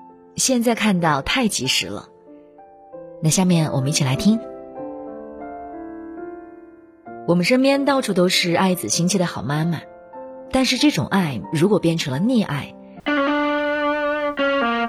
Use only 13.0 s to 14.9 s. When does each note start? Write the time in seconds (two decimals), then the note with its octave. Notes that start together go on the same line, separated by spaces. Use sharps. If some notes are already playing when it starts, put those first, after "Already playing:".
13.08 D4
13.17 C#4
13.27 D4
14.39 C#4
14.61 A#3